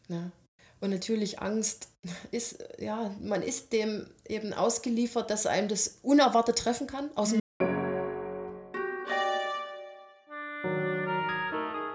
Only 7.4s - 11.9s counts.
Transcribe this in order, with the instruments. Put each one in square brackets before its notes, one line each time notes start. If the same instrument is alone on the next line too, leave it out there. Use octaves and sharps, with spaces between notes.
[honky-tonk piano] F#1 F#3 C#5 D7
[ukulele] F#4 G4
[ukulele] F#4 D#5 G5 [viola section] D5
[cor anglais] D4
[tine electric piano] D#3 F#3
[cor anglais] A#4
[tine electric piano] A#5 D#6 G#6
[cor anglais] A3 [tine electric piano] D#4 A#4
[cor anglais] G#4 [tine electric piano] D#6